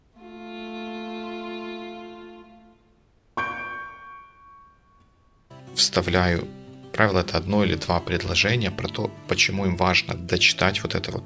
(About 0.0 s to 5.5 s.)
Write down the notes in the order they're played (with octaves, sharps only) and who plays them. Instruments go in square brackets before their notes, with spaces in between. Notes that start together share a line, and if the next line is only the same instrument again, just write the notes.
[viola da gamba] A3 F4
[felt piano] C#6 G6 D7